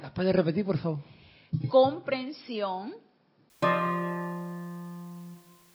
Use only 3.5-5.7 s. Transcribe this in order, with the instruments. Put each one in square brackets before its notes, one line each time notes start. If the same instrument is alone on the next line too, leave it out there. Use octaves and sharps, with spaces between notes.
[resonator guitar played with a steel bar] F3 [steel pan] D5 D#5 D6